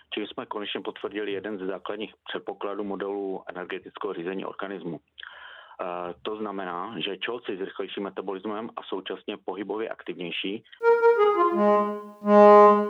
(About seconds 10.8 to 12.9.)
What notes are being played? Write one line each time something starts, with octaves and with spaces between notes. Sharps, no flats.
A#4
A#4
G#4
F4
G#3
G#3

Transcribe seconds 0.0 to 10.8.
čím jsme konečně potvrdili jeden ze základních předpokladů modelu energetického řízení organismu. E, to znamená, že čolci s rychlejším metabolismem a současně pohybově aktivnější